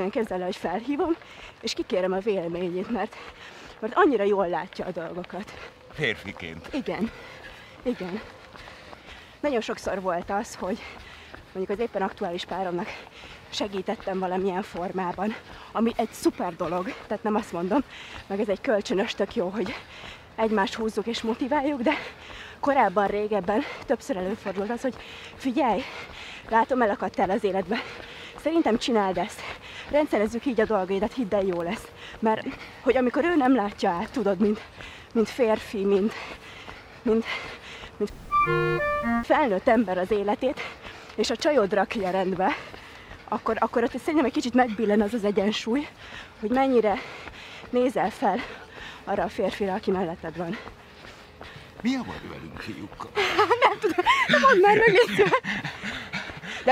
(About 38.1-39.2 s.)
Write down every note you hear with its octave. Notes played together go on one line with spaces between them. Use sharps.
D6
D#3 F4
D5
A#3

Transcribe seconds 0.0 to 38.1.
olyan kezelő, hogy felhívom, és kikérem a véleményét, mert, mert annyira jól látja a dolgokat. Férfiként. Igen, igen. Nagyon sokszor volt az, hogy mondjuk az éppen aktuális páromnak segítettem valamilyen formában, ami egy szuper dolog, tehát nem azt mondom, meg ez egy kölcsönös tök jó, hogy egymást húzzuk és motiváljuk, de korábban, régebben többször előfordult az, hogy figyelj, látom elakadtál az életbe, szerintem csináld ezt, rendszerezzük így a dolgaidat, hidd el, jó lesz. Mert hogy amikor ő nem látja át, tudod, mint, mint férfi, mint, mint, mint